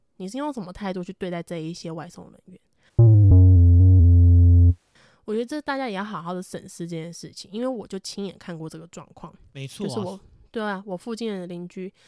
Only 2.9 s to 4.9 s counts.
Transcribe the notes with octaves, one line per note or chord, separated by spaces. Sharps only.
A#2
A2
G#2
G2
F#2
F2
F#2
E2
F2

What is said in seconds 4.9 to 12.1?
我觉得这大家也要好好的审视这件事情，因为我就亲眼看过这个状况。没错、啊，就是我，对啊，我附近的邻居